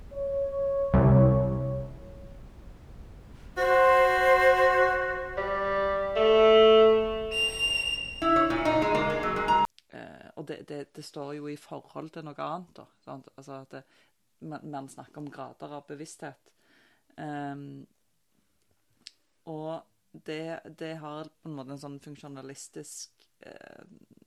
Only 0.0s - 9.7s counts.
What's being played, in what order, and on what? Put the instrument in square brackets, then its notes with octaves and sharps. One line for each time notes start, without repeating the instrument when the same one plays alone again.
[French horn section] C#5
[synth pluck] C2
[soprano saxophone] F#4 [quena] C5
[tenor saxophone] G3
A3
[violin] F7
[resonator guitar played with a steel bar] E4
C#5
A#2
D#4
G#3
A#3
G#4
F#3
G#3
A#5